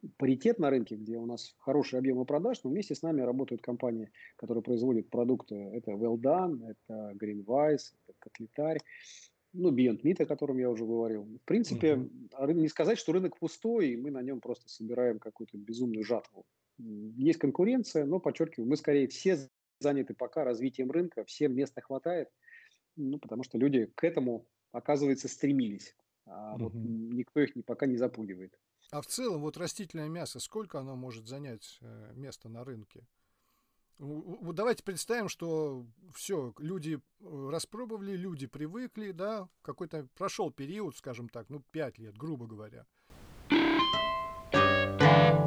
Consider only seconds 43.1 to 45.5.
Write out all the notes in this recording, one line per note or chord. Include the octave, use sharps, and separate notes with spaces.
D4 E4
C6
E5
G2 G4 C#5 D#5
D3 E3 B4 F5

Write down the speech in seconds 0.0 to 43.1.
паритет на рынке, где у нас хорошие объемы продаж, но вместе с нами работают компании, которые производят продукты. Это Well Done, это Greenwise, это Котлетарь, ну, Beyond Meat, о котором я уже говорил. В принципе, uh-huh. не сказать, что рынок пустой, и мы на нем просто собираем какую-то безумную жатву. Есть конкуренция, но, подчеркиваю, мы скорее все заняты пока развитием рынка, всем места хватает, ну, потому что люди к этому, оказывается, стремились. А uh-huh. вот никто их пока не запугивает. А в целом, вот растительное мясо, сколько оно может занять э, место на рынке? Вот давайте представим, что все, люди э, распробовали, люди привыкли, да, какой-то прошел период, скажем так, ну, 5 лет, грубо говоря.